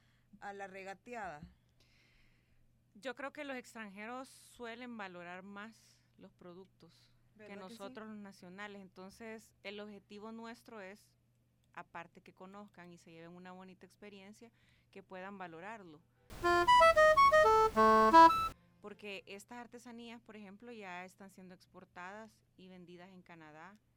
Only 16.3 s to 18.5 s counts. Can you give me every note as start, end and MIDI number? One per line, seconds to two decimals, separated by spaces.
16.44 16.62 65
16.68 16.80 83
16.81 16.90 76
16.96 17.12 75
17.17 17.28 85
17.32 17.43 75
17.44 17.66 69
17.76 18.09 57
18.13 18.26 64
18.29 18.47 88